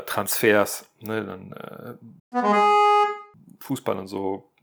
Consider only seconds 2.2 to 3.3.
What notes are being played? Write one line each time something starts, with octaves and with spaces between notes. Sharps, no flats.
B3
G#3
G#4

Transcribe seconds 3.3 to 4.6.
Fußball und so,